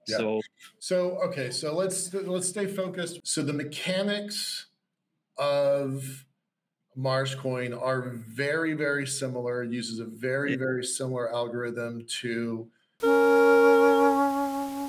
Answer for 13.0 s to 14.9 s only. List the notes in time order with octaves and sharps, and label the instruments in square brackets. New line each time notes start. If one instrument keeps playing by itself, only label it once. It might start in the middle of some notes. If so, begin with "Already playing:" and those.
[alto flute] C#4 [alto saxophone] A#4